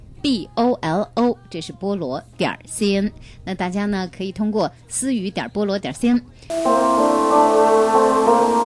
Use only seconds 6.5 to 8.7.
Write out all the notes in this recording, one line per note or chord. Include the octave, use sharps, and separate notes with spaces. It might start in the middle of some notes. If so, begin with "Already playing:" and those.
Already playing: E4
A#3 C4
A3 D4
D4
C4
A#3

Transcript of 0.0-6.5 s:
b o l o，这是菠萝点 cn。那大家呢可以通过思雨点菠萝点 cn。